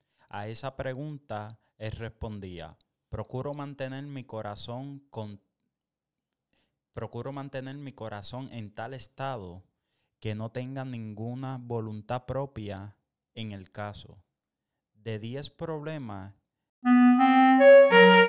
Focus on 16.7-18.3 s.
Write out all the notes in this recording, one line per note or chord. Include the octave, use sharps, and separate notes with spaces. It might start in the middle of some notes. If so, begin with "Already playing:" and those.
B3
C4
C#5
F#3 A#4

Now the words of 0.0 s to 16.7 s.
A esa pregunta él respondía, procuro mantener mi corazón con procuro mantener mi corazón en tal estado que no tenga ninguna voluntad propia en el caso. De diez problemas